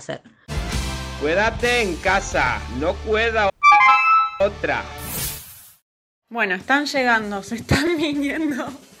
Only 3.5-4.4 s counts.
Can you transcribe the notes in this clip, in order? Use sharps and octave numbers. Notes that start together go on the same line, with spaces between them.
D6
G#5
C6
E6